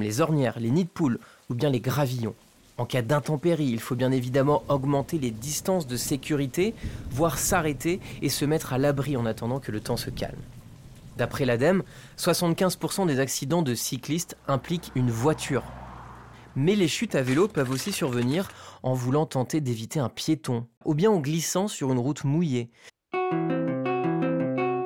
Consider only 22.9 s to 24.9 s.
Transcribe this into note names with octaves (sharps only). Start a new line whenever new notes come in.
F#4
E3
C4
C3
F#4
E3
C4
C3
F#4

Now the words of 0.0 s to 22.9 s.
les ornières, les nids de poules ou bien les gravillons. En cas d'intempérie, il faut bien évidemment augmenter les distances de sécurité, voire s'arrêter et se mettre à l'abri en attendant que le temps se calme. D'après l'ADEME, 75% des accidents de cyclistes impliquent une voiture. Mais les chutes à vélo peuvent aussi survenir en voulant tenter d'éviter un piéton, ou bien en glissant sur une route mouillée,